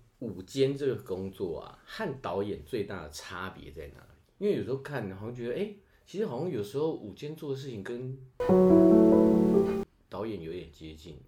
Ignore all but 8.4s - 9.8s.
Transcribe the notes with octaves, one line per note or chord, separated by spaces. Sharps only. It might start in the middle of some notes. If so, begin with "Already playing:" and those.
Already playing: B4
F#3
E4
A3
B4
F#3
G4